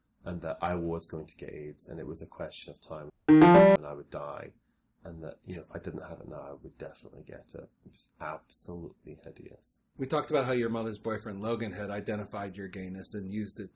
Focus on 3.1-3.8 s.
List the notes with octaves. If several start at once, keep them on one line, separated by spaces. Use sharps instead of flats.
D#3
F3
G3